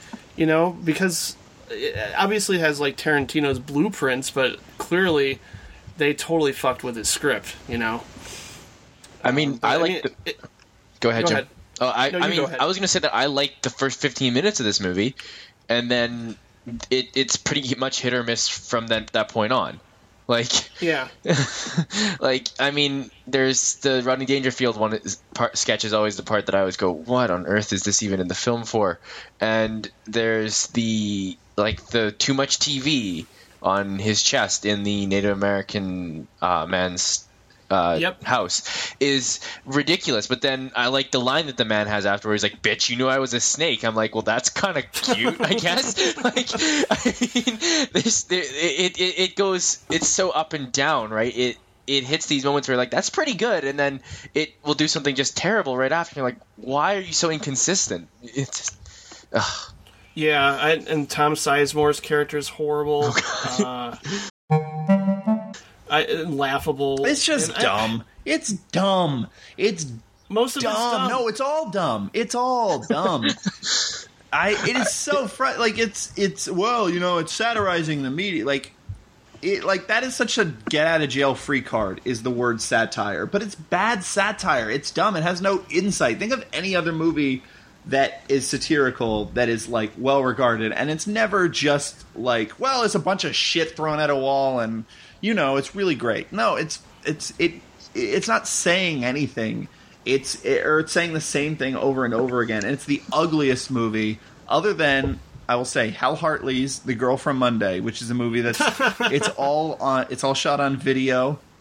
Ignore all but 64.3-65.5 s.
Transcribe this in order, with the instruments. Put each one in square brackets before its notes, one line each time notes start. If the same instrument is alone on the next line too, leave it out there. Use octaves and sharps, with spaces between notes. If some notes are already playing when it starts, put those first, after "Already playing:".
[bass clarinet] D#3
G3
G3
A3